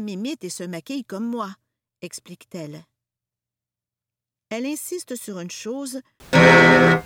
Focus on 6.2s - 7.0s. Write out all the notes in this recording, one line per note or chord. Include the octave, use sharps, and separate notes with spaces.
E2 G#2 C3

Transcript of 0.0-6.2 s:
m'imitent et se maquillent comme moi, explique-t-elle. Elle insiste sur une chose,